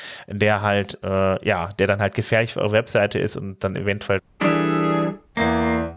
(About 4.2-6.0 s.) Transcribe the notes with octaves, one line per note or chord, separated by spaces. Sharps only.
E3 G3 D4 G#4 A4
E2 A#3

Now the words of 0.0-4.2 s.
der halt äh, ja der dann halt gefährlich für eure Webseite ist und dann eventuell